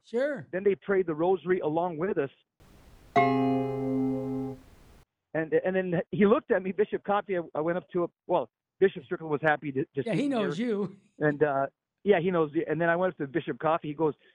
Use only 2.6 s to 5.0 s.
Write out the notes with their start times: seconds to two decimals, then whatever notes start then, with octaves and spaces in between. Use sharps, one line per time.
3.16 C3 C4 G4 G#4 F5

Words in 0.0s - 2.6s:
Sure. Then they prayed the rosary along with us,